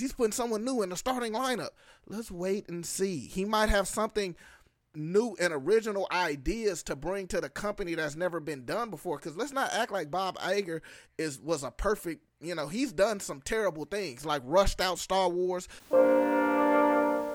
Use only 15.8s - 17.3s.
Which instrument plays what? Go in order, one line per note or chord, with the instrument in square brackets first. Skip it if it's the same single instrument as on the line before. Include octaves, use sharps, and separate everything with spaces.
[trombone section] G2 A#3 D4 [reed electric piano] C5